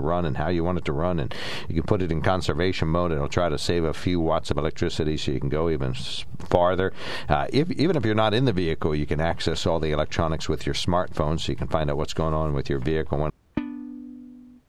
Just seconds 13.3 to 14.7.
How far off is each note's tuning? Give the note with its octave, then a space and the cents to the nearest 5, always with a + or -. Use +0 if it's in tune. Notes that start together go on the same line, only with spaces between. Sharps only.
B3 +0 D4 +0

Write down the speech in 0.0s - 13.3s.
run and how you want it to run, and you can put it in conservation mode. It'll try to save a few watts of electricity so you can go even farther. Uh, if, even if you're not in the vehicle, you can access all the electronics with your smartphone so you can find out what's going on with your vehicle when